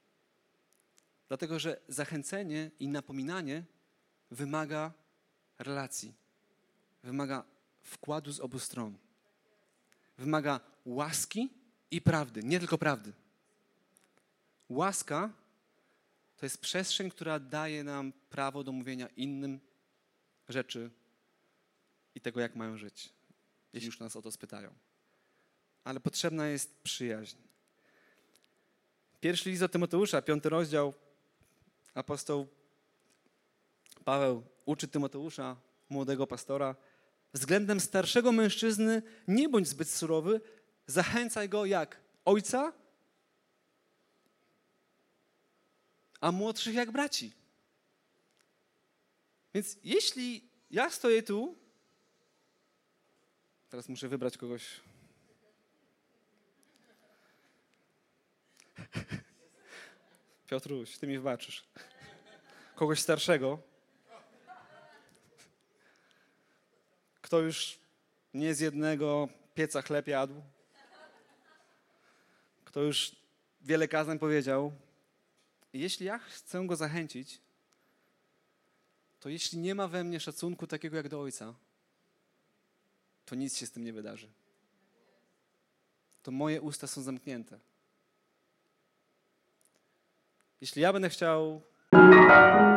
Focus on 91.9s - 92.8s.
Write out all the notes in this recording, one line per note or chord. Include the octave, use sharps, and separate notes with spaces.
F#3 D#4 G#5 B5 F6
A#5 C#6 D6 A#6 B6 D#7
D5 F5 F#5 D#6 F6
G#3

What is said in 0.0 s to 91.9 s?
Dlatego, że zachęcenie i napominanie wymaga relacji, wymaga wkładu z obu stron wymaga łaski i prawdy, nie tylko prawdy. Łaska to jest przestrzeń, która daje nam prawo do mówienia innym rzeczy i tego, jak mają żyć, jeśli już nas o to spytają. Ale potrzebna jest przyjaźń. Pierwszy list do Tymoteusza, piąty rozdział, apostoł Paweł uczy Tymoteusza, młodego pastora, względem starszego mężczyzny nie bądź zbyt surowy, zachęcaj go jak ojca, a młodszych jak braci. Więc jeśli ja stoję tu, teraz muszę wybrać kogoś. Piotruś, ty mi wybaczysz. kogoś starszego, kto już nie z jednego pieca chleb jadł, kto już wiele kazań powiedział. Jeśli ja chcę go zachęcić, to jeśli nie ma we mnie szacunku takiego jak do ojca, to nic się z tym nie wydarzy. To moje usta są zamknięte. Jeśli ja będę chciał